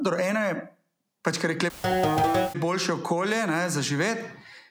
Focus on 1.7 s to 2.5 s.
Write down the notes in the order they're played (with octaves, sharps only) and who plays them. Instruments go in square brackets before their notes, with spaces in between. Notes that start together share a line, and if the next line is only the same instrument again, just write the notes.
[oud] F#3
[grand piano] F#5
[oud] D#3
[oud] D#3 [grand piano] G5
[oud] E3
F#3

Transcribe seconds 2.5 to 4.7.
boljše okolje ne, za živeti.